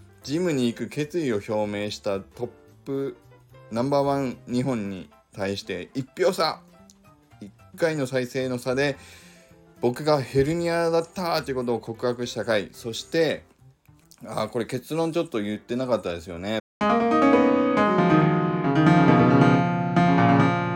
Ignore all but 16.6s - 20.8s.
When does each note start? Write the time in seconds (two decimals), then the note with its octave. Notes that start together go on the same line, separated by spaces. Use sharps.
16.81 G#3
16.89 A#3
17.00 A#3
17.11 D#4
17.22 C#4
17.33 B3
17.77 G#3
17.87 F#3
17.98 F3
18.10 D#3
18.21 D#3
18.64 C#3
18.75 D#3
18.86 F3
18.97 C#3
19.08 B2
19.19 B2
19.30 C#3
19.41 F3
19.96 F3
20.07 C#3
20.18 A#2
20.29 C#3
20.40 F3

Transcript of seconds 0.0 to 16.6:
ジムに行く決意を表明したトップ ナンバーワン日本に対して1票差。1回の再生の差で 僕がヘルニアだったということを告白した回。そしてあこれ結論ちょっと言ってなかったですよね。